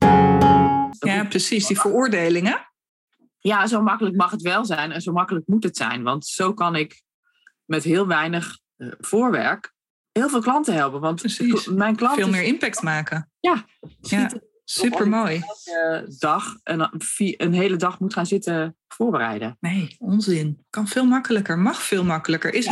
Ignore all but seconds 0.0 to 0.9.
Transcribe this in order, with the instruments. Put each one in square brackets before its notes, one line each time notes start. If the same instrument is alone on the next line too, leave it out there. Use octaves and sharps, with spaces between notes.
[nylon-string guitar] F2 C#3 F#3 C#4
C#4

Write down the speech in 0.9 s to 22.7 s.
Dat ja, precies. Die veroordelingen. Ja, zo makkelijk mag het wel zijn. En zo makkelijk moet het zijn. Want zo kan ik met heel weinig uh, voorwerk heel veel klanten helpen. Want Precies. mijn klanten. Veel meer impact maken. Ja, ja super mooi. Elke dag een, een hele dag moet gaan zitten voorbereiden. Nee, onzin. Kan veel makkelijker, mag veel makkelijker, is ja.